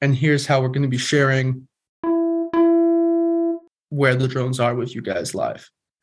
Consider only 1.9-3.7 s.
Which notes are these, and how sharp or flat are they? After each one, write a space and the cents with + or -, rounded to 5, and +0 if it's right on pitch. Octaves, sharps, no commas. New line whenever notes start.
E4 +20
E4 +30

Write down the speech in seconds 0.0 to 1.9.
and here's how we're going to be sharing